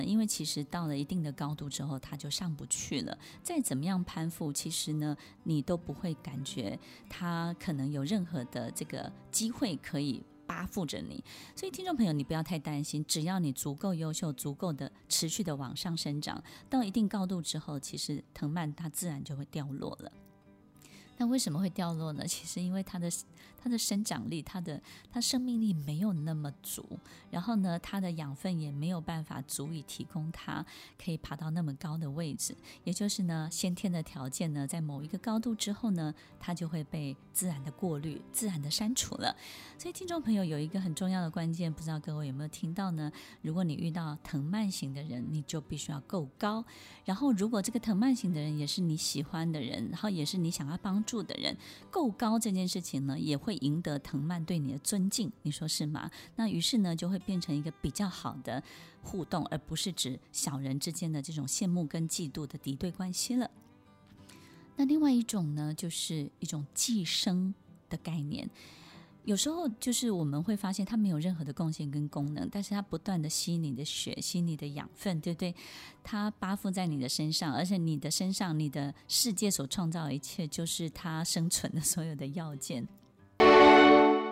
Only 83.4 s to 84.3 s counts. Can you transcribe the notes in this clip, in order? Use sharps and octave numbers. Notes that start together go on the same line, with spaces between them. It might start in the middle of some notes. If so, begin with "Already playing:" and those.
Already playing: A3 D4 F#4 A4
F#5